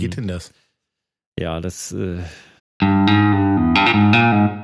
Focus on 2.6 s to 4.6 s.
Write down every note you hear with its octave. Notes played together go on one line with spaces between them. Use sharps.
G2
G#2
G2
E2
G2
A#2
G#2
A#2
G#2